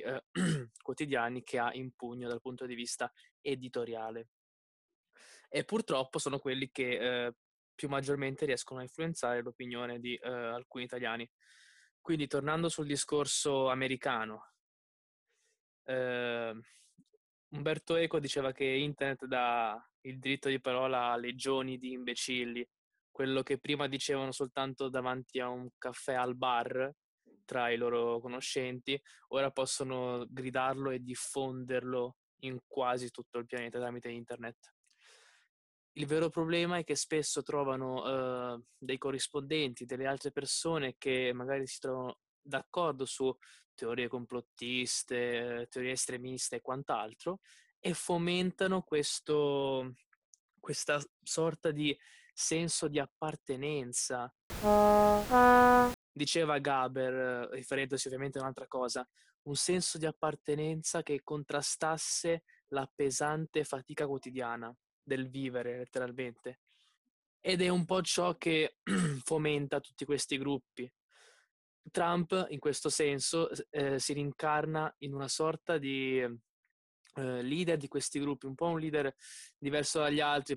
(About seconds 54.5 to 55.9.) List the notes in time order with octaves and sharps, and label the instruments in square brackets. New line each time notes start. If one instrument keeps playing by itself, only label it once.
[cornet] G#3
B3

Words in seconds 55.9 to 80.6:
Diceva Gaber, riferendosi ovviamente a un'altra cosa, un senso di appartenenza che contrastasse la pesante fatica quotidiana del vivere, letteralmente. Ed è un po' ciò che fomenta tutti questi gruppi. Trump, in questo senso, eh, si rincarna in una sorta di eh, leader di questi gruppi, un po' un leader diverso dagli altri